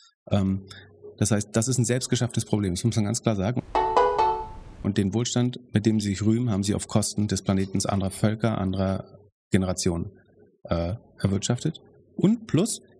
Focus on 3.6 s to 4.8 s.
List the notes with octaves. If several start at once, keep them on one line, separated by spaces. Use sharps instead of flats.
F#4 A4
G#4 B4
F#4 A4